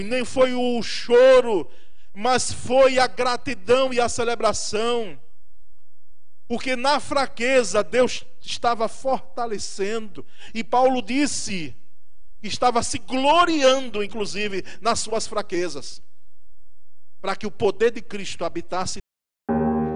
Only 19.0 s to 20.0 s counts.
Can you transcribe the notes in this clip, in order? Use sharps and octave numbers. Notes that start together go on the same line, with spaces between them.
D#2